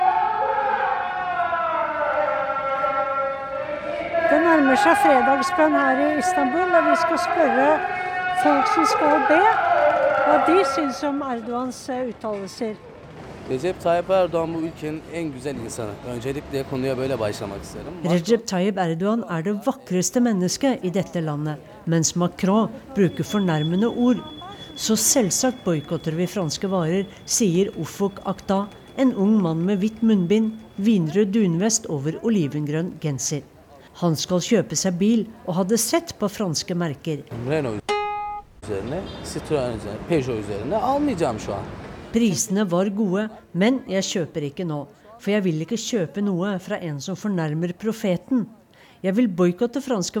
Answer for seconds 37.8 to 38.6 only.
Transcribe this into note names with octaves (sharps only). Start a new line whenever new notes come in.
G#4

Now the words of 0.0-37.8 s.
Det nærmer seg fredagsbön her i Istanbul, og vi skal spørre folk som skal be, hva de syns om Erdogans eh, uttalelser. Recep Tayyip Erdoğan bu ülkenin en güzel insanı. Öncelikle konuya böyle başlamak isterim. Recep Tayyip Erdogan er det vakreste mennesket i dette landet, mens Macron bruker fornærmende ord. Så selvsagt boikotter vi franske varer, sier Ufuk Akta, en ung mann med hvitt munnbind, vinrød dunvest over olivengrønn genser. Han skal kjøpe seg bil, og hadde sett på franske merker. Renault